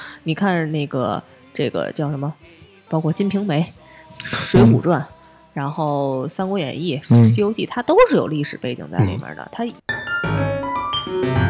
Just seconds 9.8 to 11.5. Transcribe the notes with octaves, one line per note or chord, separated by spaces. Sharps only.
A6
F6
G#1
C#4
B5
D6
G7
F#3
C3
F2